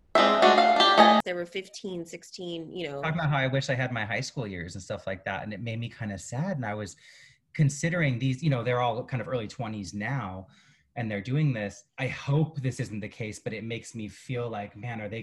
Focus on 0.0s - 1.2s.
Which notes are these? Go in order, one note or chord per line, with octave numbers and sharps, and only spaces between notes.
G#3 C4 D4 E5
G#3 A3 D4 F#4
F5
D4 G4
A3 D#5 G#5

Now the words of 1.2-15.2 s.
They were 15, 16. You know, talking about how I wish I had my high school years and stuff like that, and it made me kind of sad. And I was considering these, you know, they're all kind of early 20s now and they're doing this. I hope this isn't the case, but it makes me feel like, man, are they